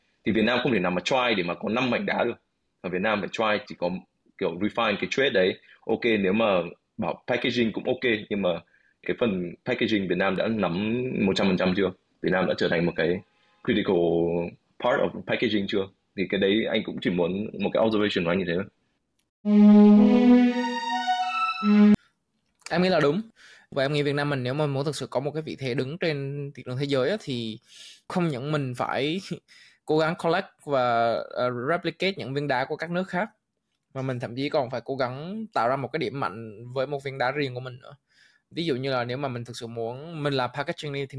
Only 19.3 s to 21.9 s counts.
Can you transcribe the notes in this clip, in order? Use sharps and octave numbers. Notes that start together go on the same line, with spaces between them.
G#3
B3
A#5
F#5
E6
G#3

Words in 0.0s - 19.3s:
Thì Việt Nam không thể nào mà try để mà có năm mảnh đá được. Ở Việt Nam phải try chỉ có kiểu refine cái trade đấy. Ok, nếu mà bảo packaging cũng ok, nhưng mà cái phần packaging Việt Nam đã nắm 100% chưa? Việt Nam đã trở thành một cái critical part of packaging chưa? Thì cái đấy anh cũng chỉ muốn một cái observation của anh như thế